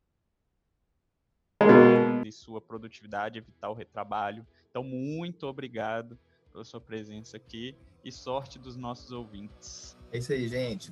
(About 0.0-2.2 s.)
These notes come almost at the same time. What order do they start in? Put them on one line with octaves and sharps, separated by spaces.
G#3 A#3 B2